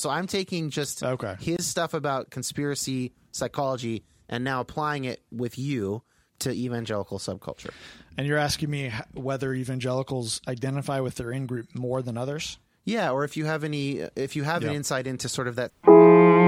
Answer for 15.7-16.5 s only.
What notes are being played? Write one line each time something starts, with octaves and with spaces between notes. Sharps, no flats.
F3 E4 G#4